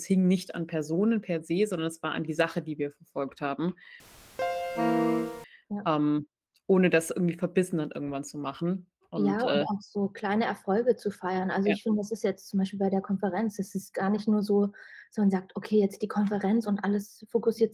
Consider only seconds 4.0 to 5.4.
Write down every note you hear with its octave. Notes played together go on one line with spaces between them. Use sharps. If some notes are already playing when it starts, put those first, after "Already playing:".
C5 F5
E3 A#3